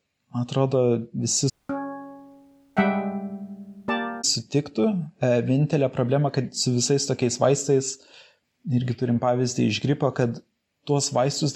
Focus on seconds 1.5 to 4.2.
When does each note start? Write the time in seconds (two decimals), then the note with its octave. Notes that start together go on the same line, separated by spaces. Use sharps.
1.69 C#4
2.77 G3 G#3 E5 F#5 G5
3.88 A#3 G4 D5 A5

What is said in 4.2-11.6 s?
sutiktų. E, vienintelė problema, kad su visais tokiais vaistais, irgi turim pavyzdį iš gripo, kad tuos vaistus